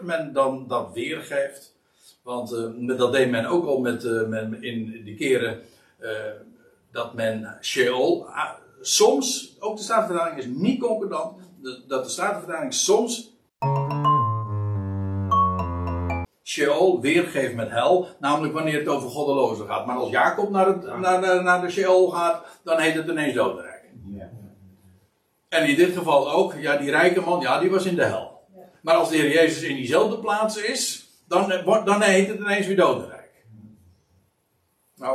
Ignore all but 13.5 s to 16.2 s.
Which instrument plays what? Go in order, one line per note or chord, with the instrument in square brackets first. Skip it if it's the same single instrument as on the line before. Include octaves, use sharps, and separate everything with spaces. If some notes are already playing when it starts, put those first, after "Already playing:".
[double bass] C#3 [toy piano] A#5
[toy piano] B5
[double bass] D3 [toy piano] B5
[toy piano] C6
[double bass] A2
G#2
G2
[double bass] F#2 [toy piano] C#6
[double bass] F2 [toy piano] B5
[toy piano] B5
G#5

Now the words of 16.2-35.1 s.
Sheol weergeeft met hel. Namelijk wanneer het over goddelozen gaat. Maar als Jacob naar, het, naar, naar, naar de Sheol gaat, dan heet het ineens dodenrijk. Ja. En in dit geval ook, ja, die rijke man, ja, die was in de hel. Maar als de Heer Jezus in diezelfde plaats is, dan, eh, wordt- dan heet het ineens weer dodenrijk. Nou,